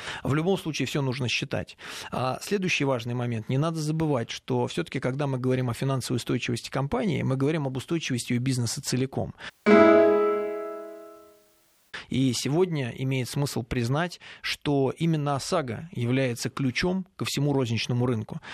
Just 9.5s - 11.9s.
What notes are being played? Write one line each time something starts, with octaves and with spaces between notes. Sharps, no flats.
G#3 E4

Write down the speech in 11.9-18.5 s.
И сегодня имеет смысл признать, что именно ОСАГО является ключом ко всему розничному рынку.